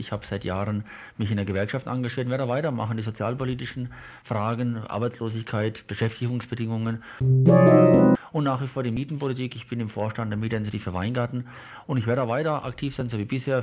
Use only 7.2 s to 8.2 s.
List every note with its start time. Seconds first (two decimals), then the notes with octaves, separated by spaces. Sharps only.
7.21 C3
7.46 F3 F#3 F4 G#4 C#5 D5
7.65 F#3 D#4 F#4 D#5 E5
7.93 G#3 C4 B4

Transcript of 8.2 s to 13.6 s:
und nach wie vor die Mietenpolitik. Ich bin im Vorstand der Mieterinitiative Weingarten und ich werde weiter aktiv sein, so wie bisher.